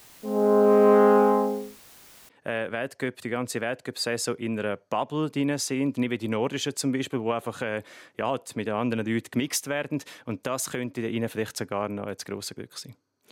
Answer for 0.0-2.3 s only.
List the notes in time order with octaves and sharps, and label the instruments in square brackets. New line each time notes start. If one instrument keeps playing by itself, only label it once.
[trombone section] G#3 C4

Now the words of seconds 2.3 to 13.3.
äh, Weltcup, die ganze Weltcup-Saison in einer Bubble drin sind, nicht wie die nordischen zum Beispiel, wo einfach äh, ja, mit anderen Leuten gemixt werden. Und das könnte ihnen vielleicht sogar noch ein grosses Glück sein.